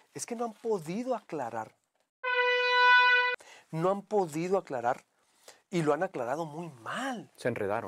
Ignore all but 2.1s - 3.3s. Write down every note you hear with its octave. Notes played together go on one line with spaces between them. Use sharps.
B4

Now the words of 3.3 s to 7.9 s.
No han podido aclarar y lo han aclarado muy mal. Se enredaron.